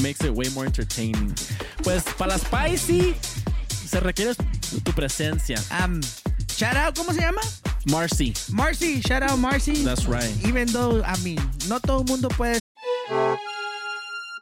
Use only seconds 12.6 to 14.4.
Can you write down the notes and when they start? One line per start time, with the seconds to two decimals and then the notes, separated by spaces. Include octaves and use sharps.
12.80 B4 A5
13.09 C3 A3 G#4 G#5
13.47 F6